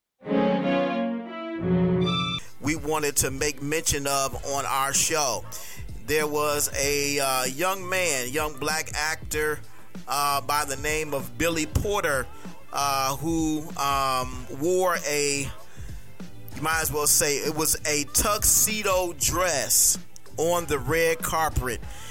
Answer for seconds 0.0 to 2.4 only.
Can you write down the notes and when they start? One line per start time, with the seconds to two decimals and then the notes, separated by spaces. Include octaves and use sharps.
0.24 D#3 F#3 G#3 A3 C4 C#4
0.64 B3 C#4 F4 C#5
0.94 A#3
1.26 E4
1.60 B1 F2 C#3 F#3
2.03 D6 E6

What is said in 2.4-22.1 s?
we wanted to make mention of on our show. There was a uh, young man, young black actor uh, by the name of Billy Porter, uh, who um, wore a, you might as well say, it was a tuxedo dress on the red carpet